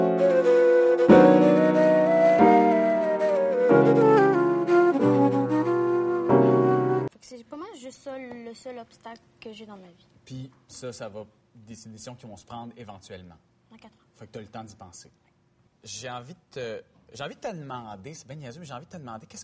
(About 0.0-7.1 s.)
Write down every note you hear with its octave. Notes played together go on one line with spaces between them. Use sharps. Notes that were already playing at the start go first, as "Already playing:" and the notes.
Already playing: F3 A3 C#4 F#4
C#5
C5
B4
B4
D#3 F#3 B3 D4 F#4 C5
C#5
D5
D#5
D#5
E5
G3 A#3 D#4 F5
E5
D#5
D#5
D5
C#5
B4
C#3 E3 G#3 C#4 F#4 A#4
A#4
A#4
A4
G4
F4
F4
C#4
B2 G3 B3 D4
C#4
C#4
D#4
F4
C3 D#3 G3 A#3 C#4 F#4